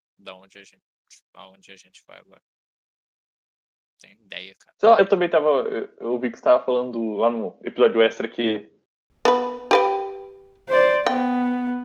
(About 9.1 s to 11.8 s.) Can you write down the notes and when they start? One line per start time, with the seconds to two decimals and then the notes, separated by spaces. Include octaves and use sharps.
9.25 B3 B4
9.71 G4 B4 G5
10.69 C5 D5
11.06 B3 G5